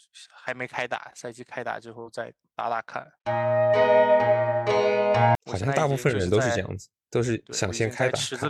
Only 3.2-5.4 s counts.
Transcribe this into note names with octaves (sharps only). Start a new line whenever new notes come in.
A#2 D#5
G#3 B3 D#4
A#2
G#3 B3 D#4
D#5
A#2 F5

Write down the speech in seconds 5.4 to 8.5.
好像大部分人都是这样子，都是想先开打池子。